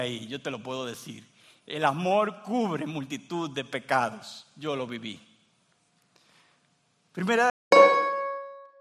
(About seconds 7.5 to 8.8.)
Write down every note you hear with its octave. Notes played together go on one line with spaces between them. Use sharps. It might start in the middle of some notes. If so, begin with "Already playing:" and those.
C#5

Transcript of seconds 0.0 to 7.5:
ahí, yo te lo puedo decir. El amor cubre multitud de pecados. Yo lo viví. Primera